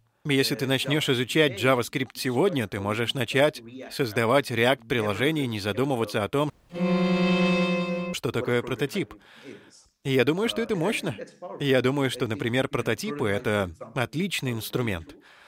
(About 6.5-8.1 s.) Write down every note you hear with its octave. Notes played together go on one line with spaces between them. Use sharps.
F3 F#3 C5